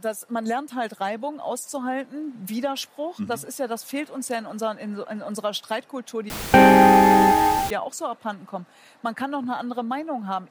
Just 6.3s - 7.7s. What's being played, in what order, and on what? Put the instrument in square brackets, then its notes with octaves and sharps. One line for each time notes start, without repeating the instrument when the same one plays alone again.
[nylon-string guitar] G3 C4 [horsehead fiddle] D#4 G#4 [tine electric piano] G5 [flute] A5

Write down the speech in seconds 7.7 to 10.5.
ja auch so abhanden kommt. Man kann doch eine andere Meinung haben